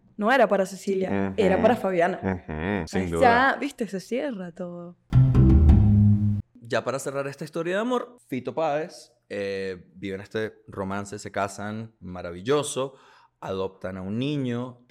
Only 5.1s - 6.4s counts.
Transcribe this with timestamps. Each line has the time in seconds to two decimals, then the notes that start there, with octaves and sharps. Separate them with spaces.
5.13 C3
5.35 C2
5.49 D#2
5.69 G#2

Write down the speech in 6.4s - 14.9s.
Ya para cerrar esta historia de amor, Fito Páez eh, viven este romance, se casan, maravilloso, adoptan a un niño.